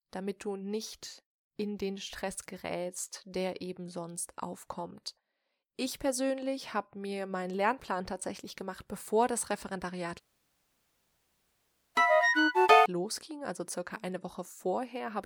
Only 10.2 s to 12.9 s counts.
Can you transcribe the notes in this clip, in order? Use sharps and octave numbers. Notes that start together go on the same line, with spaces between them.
F5 B5 E6
D#5
A#6
D#4 F#6
F#4 A5
A4 D#5 F5 F#5 A5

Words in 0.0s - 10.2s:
damit du nicht in den Stress gerätst, der eben sonst aufkommt. Ich persönlich habe mir meinen Lernplan tatsächlich gemacht, bevor das Referendariat